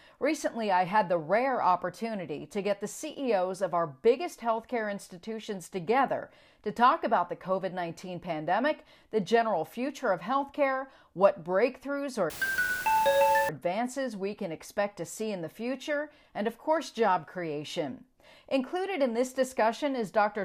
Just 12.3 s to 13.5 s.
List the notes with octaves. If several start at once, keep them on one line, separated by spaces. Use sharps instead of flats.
G6
F#6
A5
C#5
A5
A6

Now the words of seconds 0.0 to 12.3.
Recently, I had the rare opportunity to get the CEOs of our biggest healthcare institutions together to talk about the COVID 19 pandemic, the general future of healthcare, what breakthroughs or